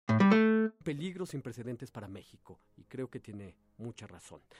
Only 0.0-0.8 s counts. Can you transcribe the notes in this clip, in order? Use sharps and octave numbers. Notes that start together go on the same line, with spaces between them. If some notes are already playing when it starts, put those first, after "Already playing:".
A2
G3
A3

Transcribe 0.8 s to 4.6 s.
peligro sin precedentes para México. Y creo que tiene mucha razón.